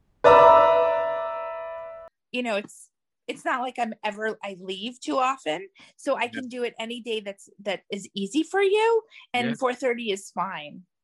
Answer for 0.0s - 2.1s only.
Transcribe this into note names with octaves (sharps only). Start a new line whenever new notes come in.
B4 D5 E5 A#5 D6 E6